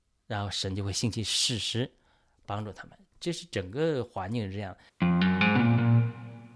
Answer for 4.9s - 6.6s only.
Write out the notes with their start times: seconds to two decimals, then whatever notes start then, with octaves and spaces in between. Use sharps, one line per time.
5.02 F2
5.21 F#2
5.41 G#2
5.55 B2
5.59 A#2
5.78 A#2